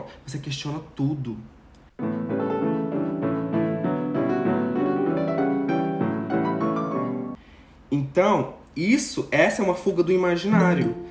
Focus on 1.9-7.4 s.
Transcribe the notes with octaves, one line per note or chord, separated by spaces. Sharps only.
A2 E3 B3
A2 G3 C#4 B4
A4
A4
C#3 E3 A3
E3 G3 C#4 D4
A2 E3 A3 C#4
A2 E3 A3 E4
D3 F#3 B3
B2 G3 C#4 E4
F#4
A2 F#3 B3
D3 G3 C#4 F#4
F#4
G4
E3 G3 C#4
D5
E5
C#3 G3 C#4 F#5
E3 G3 C#4 G5
A2 F#3 C#4
A2 E3 G3 C#4 F#5
B5
E3 A3 C#4 C#6
D6
B2 G3 C#4 C#6